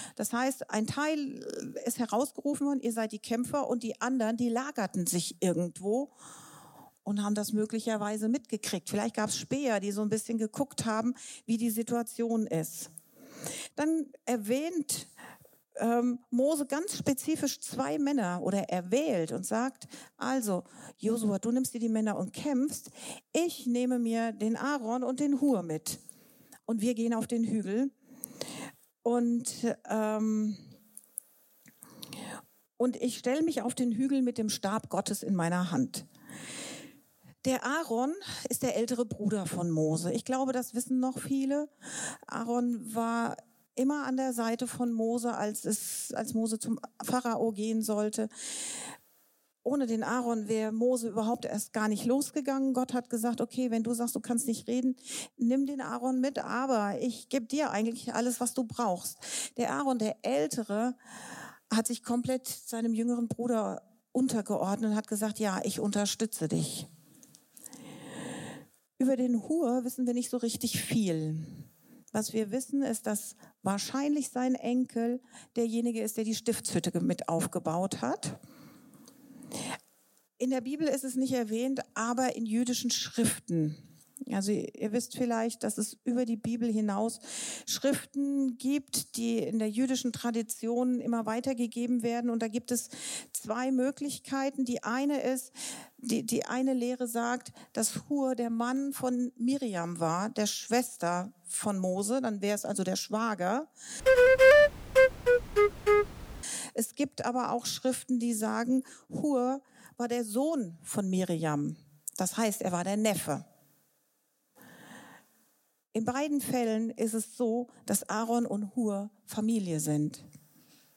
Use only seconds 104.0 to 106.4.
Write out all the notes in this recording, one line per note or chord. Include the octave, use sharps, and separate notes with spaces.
C5
B4
C5
C5
D5
C5
B4
G#4
G#4